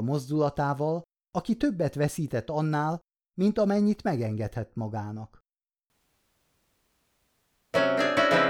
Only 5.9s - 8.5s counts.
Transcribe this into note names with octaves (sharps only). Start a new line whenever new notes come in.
C3 F#3 C#4
C4 D4 G#4
C#4 D4 E4 F#4
C#3 F3 G#3 C4 E4 B4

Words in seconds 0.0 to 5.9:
a mozdulatával, aki többet veszített annál, mint amennyit megengedhet magának.